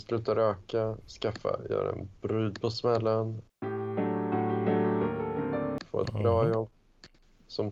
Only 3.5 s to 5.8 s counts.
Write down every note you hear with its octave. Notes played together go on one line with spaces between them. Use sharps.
A2 G4
F#3 A3 D4
A2 F#4
G4
F#3 A3 D4 F#4
G4
D#2 A#4
A4
D3 A3 C4 A#4
D5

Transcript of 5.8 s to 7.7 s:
få ett bra Mhm. jobb som